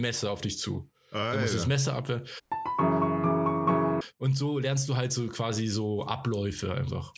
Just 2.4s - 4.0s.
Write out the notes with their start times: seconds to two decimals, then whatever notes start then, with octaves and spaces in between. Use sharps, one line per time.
2.52 A5
2.66 B5
2.78 F#2 C#3 E3 C#6
3.02 C#6
3.24 F#2 C#3 E3 D6
3.46 C#6
3.67 F#2 C#3 E3 C#6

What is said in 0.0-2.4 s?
Messer auf dich zu. Ah, du musst ja. das Messer abwehren.